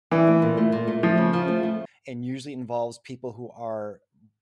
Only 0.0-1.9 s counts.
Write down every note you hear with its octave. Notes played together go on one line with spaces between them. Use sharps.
E3 D4
A3
A#2
A3
A#2
A3
F3 A3
C#3
F3
A3
A3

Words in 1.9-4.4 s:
and usually involves people who are